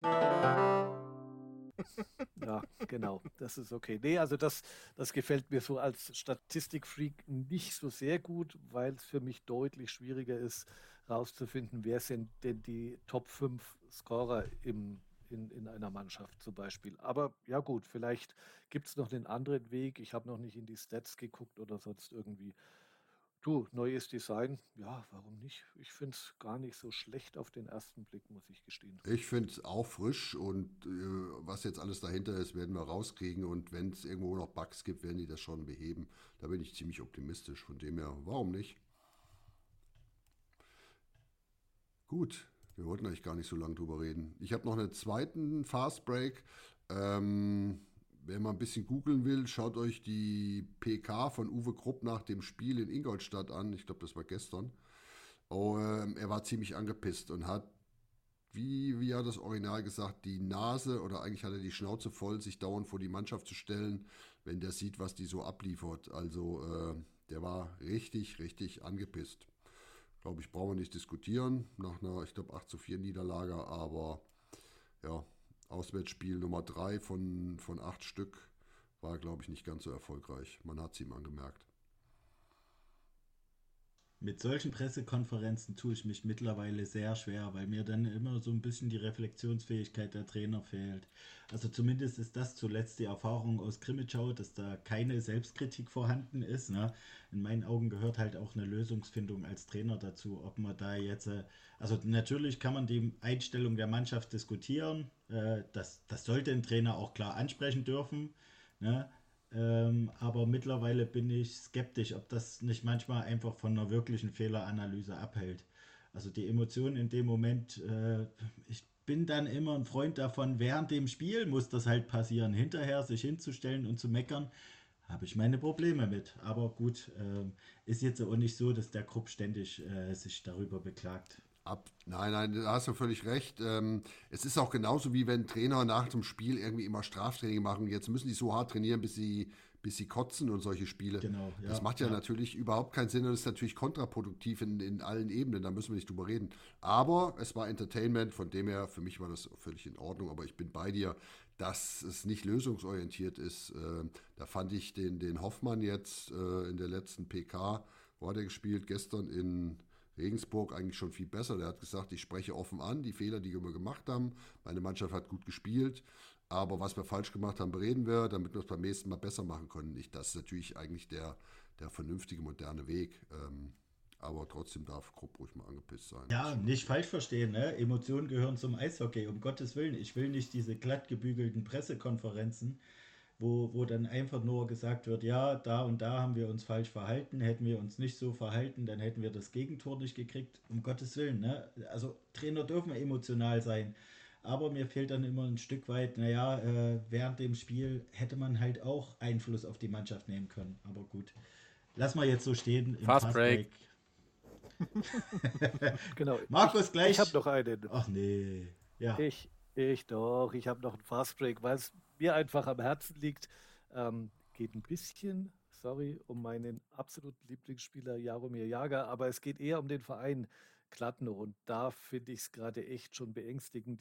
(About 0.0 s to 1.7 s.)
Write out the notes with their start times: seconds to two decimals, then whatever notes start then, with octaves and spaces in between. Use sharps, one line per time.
0.04 E3 D4
0.12 E4
0.21 D3 D4
0.30 F3
0.43 C3 C4
0.56 G3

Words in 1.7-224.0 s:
Ja, genau, das ist okay. Nee, also das, das gefällt mir so als Statistikfreak nicht so sehr gut, weil es für mich deutlich schwieriger ist, rauszufinden, wer sind denn die Top 5 Scorer im, in, in einer Mannschaft zum Beispiel. Aber ja gut, vielleicht gibt es noch einen anderen Weg. Ich habe noch nicht in die Stats geguckt oder sonst irgendwie. Du, neues Design, ja, warum nicht? Ich finde es gar nicht so schlecht auf den ersten Blick, muss ich gestehen. Ich finde es auch frisch und äh, was jetzt alles dahinter ist, werden wir rauskriegen. Und wenn es irgendwo noch Bugs gibt, werden die das schon beheben. Da bin ich ziemlich optimistisch. Von dem her, warum nicht? Gut, wir wollten eigentlich gar nicht so lange drüber reden. Ich habe noch einen zweiten Fast Break. Ähm, wer mal ein bisschen googeln will, schaut euch die PK von Uwe Krupp nach dem Spiel in Ingolstadt an. Ich glaube, das war gestern. Oh, ähm, er war ziemlich angepisst und hat wie, wie hat das Original gesagt, die Nase oder eigentlich hat er die Schnauze voll, sich dauernd vor die Mannschaft zu stellen, wenn der sieht, was die so abliefert. Also äh, der war richtig, richtig angepisst. Glaube ich, brauchen wir nicht diskutieren nach einer, ich glaube, 8 zu 4 Niederlage, aber ja, Auswärtsspiel Nummer 3 von, von 8 Stück war, glaube ich, nicht ganz so erfolgreich. Man hat es ihm angemerkt. Mit solchen Pressekonferenzen tue ich mich mittlerweile sehr schwer, weil mir dann immer so ein bisschen die Reflexionsfähigkeit der Trainer fehlt. Also zumindest ist das zuletzt die Erfahrung aus Krimitschau, dass da keine Selbstkritik vorhanden ist. Ne? In meinen Augen gehört halt auch eine Lösungsfindung als Trainer dazu, ob man da jetzt, äh, also natürlich kann man die Einstellung der Mannschaft diskutieren, äh, das, das sollte ein Trainer auch klar ansprechen dürfen. Ne? Ähm, aber mittlerweile bin ich skeptisch, ob das nicht manchmal einfach von einer wirklichen Fehleranalyse abhält. Also die Emotionen in dem Moment, äh, ich bin dann immer ein Freund davon, während dem Spiel muss das halt passieren. Hinterher sich hinzustellen und zu meckern, habe ich meine Probleme mit. Aber gut, ähm, ist jetzt auch nicht so, dass der Krupp ständig äh, sich darüber beklagt. Ab, nein, nein, da hast du völlig recht. Ähm, es ist auch genauso wie wenn Trainer nach dem Spiel irgendwie immer Straftraining machen. Jetzt müssen die so hart trainieren, bis sie, bis sie kotzen und solche Spiele. Genau, ja, das macht ja, ja. natürlich überhaupt keinen Sinn und ist natürlich kontraproduktiv in, in allen Ebenen. Da müssen wir nicht drüber reden. Aber es war Entertainment, von dem her, für mich war das völlig in Ordnung. Aber ich bin bei dir, dass es nicht lösungsorientiert ist. Äh, da fand ich den, den Hoffmann jetzt äh, in der letzten PK, wo hat er gespielt? Gestern in Regensburg eigentlich schon viel besser. Der hat gesagt, ich spreche offen an, die Fehler, die wir gemacht haben. Meine Mannschaft hat gut gespielt, aber was wir falsch gemacht haben, bereden wir, damit wir es beim nächsten Mal besser machen können. Nicht, das ist natürlich eigentlich der, der vernünftige, moderne Weg. Ähm, aber trotzdem darf Krupp ruhig mal angepisst sein. Ja, nicht falsch verstehen, ne? Emotionen gehören zum Eishockey, um Gottes Willen. Ich will nicht diese glatt gebügelten Pressekonferenzen, wo, wo dann einfach nur gesagt wird, ja, da und da haben wir uns falsch verhalten, hätten wir uns nicht so verhalten, dann hätten wir das Gegentor nicht gekriegt, um Gottes Willen. Ne? Also Trainer dürfen emotional sein, aber mir fehlt dann immer ein Stück weit, naja, äh, während dem Spiel hätte man halt auch Einfluss auf die Mannschaft nehmen können, aber gut. Lass mal jetzt so stehen. im Fast Break. Genau. Markus, gleich. Ich habe noch einen. Ach nee. Ja. Ich, ich doch. Ich habe noch einen Fastbreak, weil es mir einfach am Herzen liegt. Ähm, geht ein bisschen, sorry, um meinen absoluten Lieblingsspieler Jaromir Jager, aber es geht eher um den Verein Kladno. Und da finde ich es gerade echt schon beängstigend.